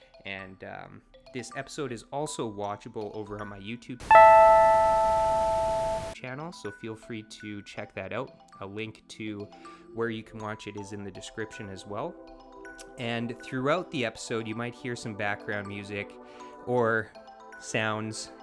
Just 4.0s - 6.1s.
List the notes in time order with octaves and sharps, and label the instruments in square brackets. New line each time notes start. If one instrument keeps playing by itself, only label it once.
[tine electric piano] E5 A5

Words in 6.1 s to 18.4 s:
channel, so feel free to check that out. A link to where you can watch it is in the description as well. And throughout the episode, you might hear some background music or sounds,